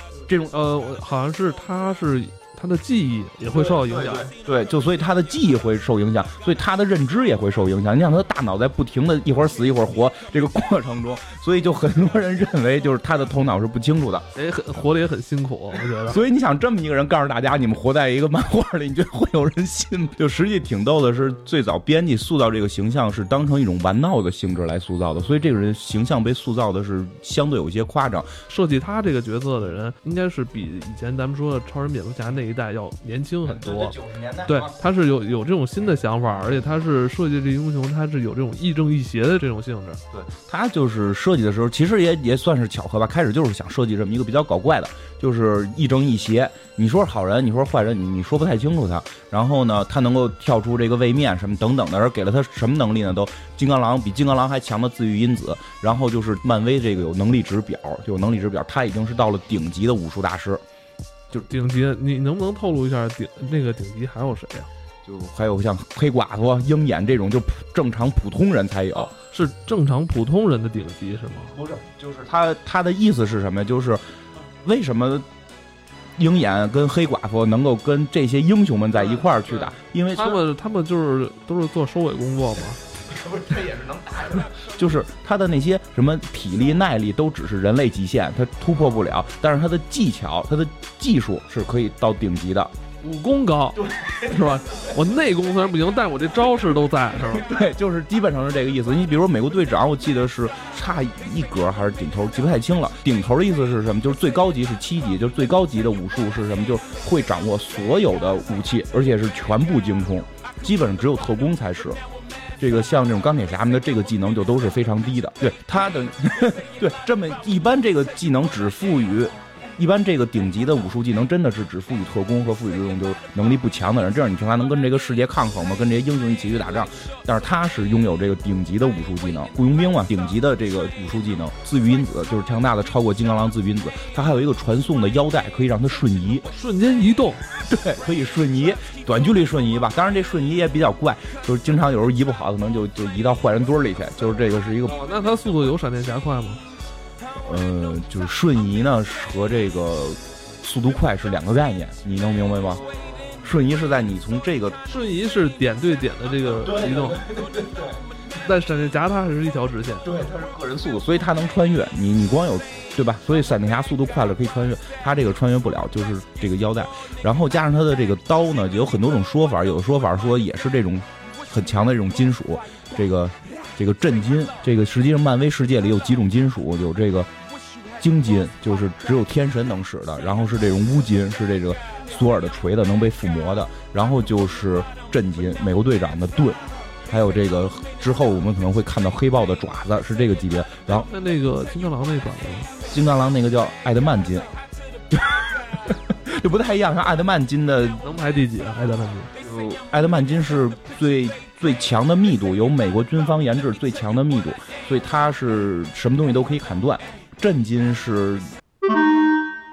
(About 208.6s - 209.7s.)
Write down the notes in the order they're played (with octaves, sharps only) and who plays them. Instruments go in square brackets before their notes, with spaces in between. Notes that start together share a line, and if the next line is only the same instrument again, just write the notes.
[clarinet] G4
A3
D#4